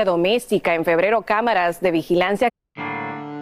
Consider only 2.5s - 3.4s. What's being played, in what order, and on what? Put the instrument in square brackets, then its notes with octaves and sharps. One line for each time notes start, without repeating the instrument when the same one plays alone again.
[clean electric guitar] A2 G3 A#3 D4 [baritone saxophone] D3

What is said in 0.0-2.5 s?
doméstica. En febrero, cámaras de vigilancia